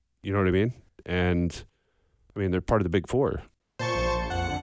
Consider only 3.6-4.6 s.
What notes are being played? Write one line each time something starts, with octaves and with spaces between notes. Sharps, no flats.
A#2 C5 A5 C#6
A#1
F2 F#5
D3